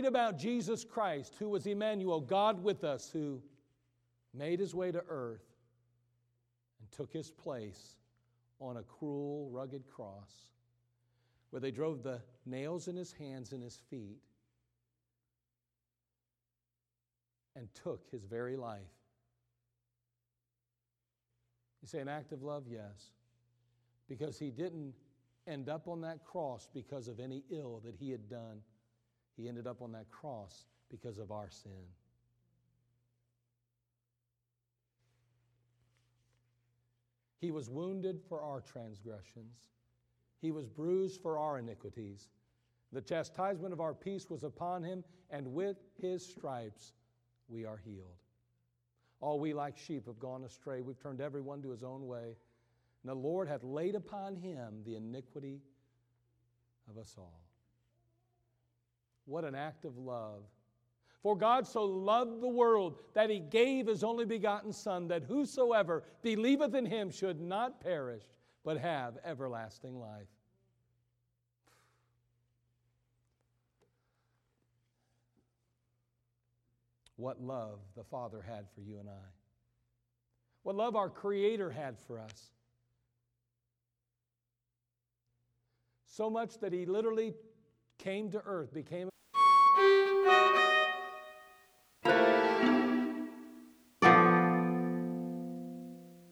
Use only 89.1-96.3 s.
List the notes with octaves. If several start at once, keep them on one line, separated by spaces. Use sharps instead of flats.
C#6
G4
F#4 D#5
D#5
A3 A#3 E4 F4 G4 C5
B3 D#4
F3 B3 A4 D5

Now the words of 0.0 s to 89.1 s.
about Jesus Christ, who was Emmanuel, God with us, who made his way to earth took his place on a cruel, rugged cross where they drove the nails in his hands and his feet and took his very life. You say an act of love? Yes. Because he didn't end up on that cross because of any ill that he had done. He ended up on that cross because of our sin. He was wounded for our transgressions. He was bruised for our iniquities. The chastisement of our peace was upon him, and with his stripes we are healed. All we like sheep have gone astray. We've turned everyone to his own way. And the Lord hath laid upon him the iniquity of us all. What an act of love. For God so loved the world that he gave his only begotten Son, that whosoever believeth in him should not perish, but have everlasting life. What love the Father had for you and I. What love our Creator had for us. So much that he literally came to earth, became